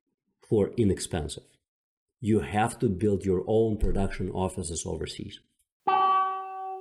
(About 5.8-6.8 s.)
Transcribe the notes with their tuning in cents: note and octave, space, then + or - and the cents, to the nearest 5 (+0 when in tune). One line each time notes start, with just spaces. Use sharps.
G4 -45